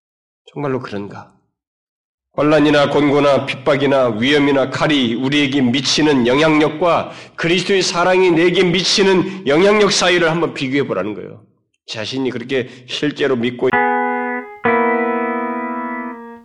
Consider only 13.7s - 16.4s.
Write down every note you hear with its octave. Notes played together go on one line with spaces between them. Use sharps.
B3 G#4
A#3 B3 E4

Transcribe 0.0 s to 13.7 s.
정말로 그런가? 혼란이나 곤고나 핍박이나 위험이나 칼이 우리에게 미치는 영향력과 그리스도의 사랑이 내게 미치는 영향력 사이를 한번 비교해 보라는 거예요. 자신이 그렇게 실제로 믿고